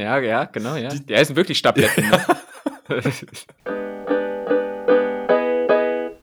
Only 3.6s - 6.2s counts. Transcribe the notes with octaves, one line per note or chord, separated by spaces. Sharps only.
G#3 B3 D4 G4 B4
G#3 B3 D4 G4 B4
G#3 B3 D4 G4 B4
G#3 B3 D4 G4 B4
B3 E4 G#4 B4 D#5
B3 E4 G#4 B4 D#5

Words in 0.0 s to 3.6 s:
Ja, ja, genau, ja. Die, die heißen wirklich Stabletten. Ja.